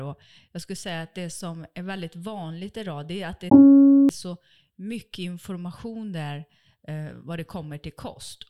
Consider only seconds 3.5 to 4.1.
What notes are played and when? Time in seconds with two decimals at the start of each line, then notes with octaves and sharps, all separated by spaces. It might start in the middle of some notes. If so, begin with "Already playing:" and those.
3.51 C#4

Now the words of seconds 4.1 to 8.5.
så mycket information där eh, vad det kommer till kost.